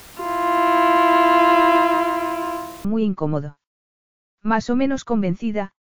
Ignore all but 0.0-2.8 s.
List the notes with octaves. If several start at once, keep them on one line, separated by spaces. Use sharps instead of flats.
E4 F4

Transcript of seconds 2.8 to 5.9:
muy incómodo. Más o menos convencida,